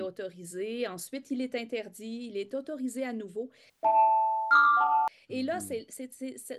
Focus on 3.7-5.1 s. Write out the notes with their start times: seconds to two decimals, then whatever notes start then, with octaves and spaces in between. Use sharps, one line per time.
3.83 E5 A5
4.51 D6 D#6 F6
4.77 F#5 A5